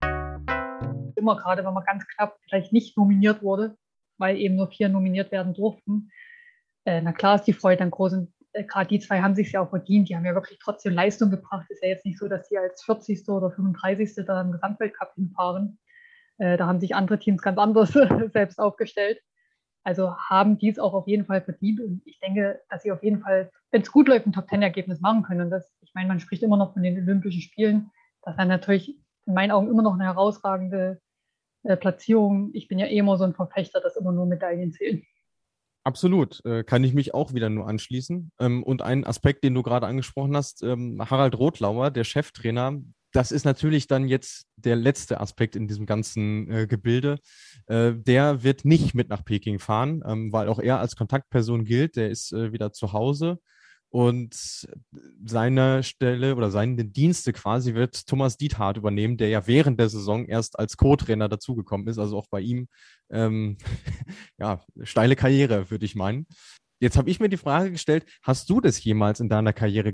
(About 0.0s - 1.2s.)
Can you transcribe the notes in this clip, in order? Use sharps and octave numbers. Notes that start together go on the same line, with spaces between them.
D2 F#4 C#5 D#5
C4 B4 E5
A#2 C#3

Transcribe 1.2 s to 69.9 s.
immer, gerade wenn man ganz knapp vielleicht nicht nominiert wurde, weil eben nur vier nominiert werden durften. Äh, na klar ist die Freude dann groß. Und äh, gerade die zwei haben sich ja auch verdient. Die haben ja wirklich trotzdem Leistung gebracht. Ist ja jetzt nicht so, dass sie als 40. oder 35. da im Gesamtweltcup hinfahren. Äh, da haben sich andere Teams ganz anders selbst aufgestellt. Also haben die es auch auf jeden Fall verdient. Und ich denke, dass sie auf jeden Fall, wenn es gut läuft, ein Top-Ten-Ergebnis machen können. Und das, ich meine, man spricht immer noch von den Olympischen Spielen. Das ist natürlich in meinen Augen immer noch eine herausragende äh, Platzierung. Ich bin ja eh immer so ein Verfechter, dass immer nur Medaillen zählen. Absolut, äh, kann ich mich auch wieder nur anschließen. Ähm, und ein Aspekt, den du gerade angesprochen hast, ähm, Harald Rotlauer, der Cheftrainer, das ist natürlich dann jetzt der letzte Aspekt in diesem ganzen äh, Gebilde. Äh, der wird nicht mit nach Peking fahren, ähm, weil auch er als Kontaktperson gilt. Der ist wieder zu Hause. Und seine Stelle oder seine Dienste quasi wird Thomas Diethardt übernehmen, der ja während der Saison erst als Co-Trainer dazugekommen ist. Also auch bei ihm, ähm, ja, steile Karriere, würde ich meinen. Jetzt habe ich mir die Frage gestellt, hast du das jemals in deiner Karriere